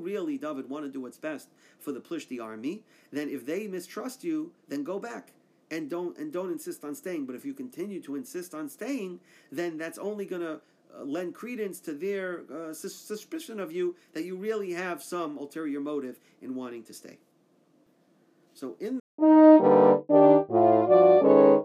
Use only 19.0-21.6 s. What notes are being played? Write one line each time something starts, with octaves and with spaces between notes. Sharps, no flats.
D#4
D3 G3 A#3 D#4 B4
D#3 D4 G4
A2 F4
G2 F3 F#4 D5
D#3 G#3 C#4 A4 B4 C#5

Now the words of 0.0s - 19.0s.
really, David, want to do what's best for the Plishti army, then if they mistrust you, then go back and don't and don't insist on staying. But if you continue to insist on staying, then that's only going to uh, lend credence to their uh, suspicion of you that you really have some ulterior motive in wanting to stay. So in